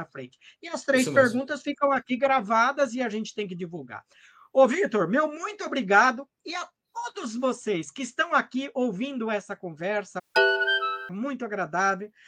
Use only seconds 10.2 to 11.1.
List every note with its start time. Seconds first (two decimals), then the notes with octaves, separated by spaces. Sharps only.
10.35 G4 B4 E5 A5 F#6
10.60 F#6
10.66 G6
10.81 E6